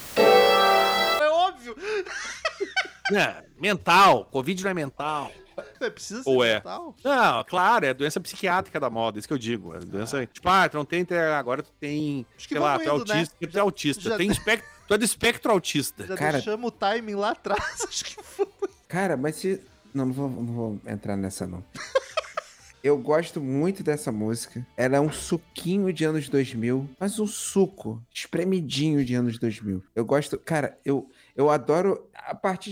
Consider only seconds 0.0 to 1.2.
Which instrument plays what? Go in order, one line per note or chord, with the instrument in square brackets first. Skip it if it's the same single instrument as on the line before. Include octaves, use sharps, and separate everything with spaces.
[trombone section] A#2 G4 [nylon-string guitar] G3 A4 C#5 [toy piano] B4 [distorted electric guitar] E5